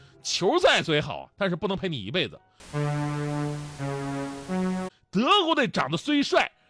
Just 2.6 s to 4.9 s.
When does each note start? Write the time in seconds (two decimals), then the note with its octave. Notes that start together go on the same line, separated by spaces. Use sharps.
2.73 D3
3.08 D3
3.78 C#3
4.12 C#3
4.48 F#3